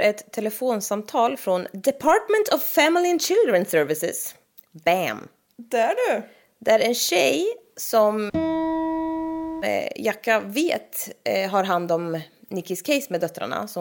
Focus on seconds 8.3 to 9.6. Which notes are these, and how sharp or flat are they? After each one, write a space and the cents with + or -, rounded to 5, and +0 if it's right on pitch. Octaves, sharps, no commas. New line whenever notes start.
E4 -40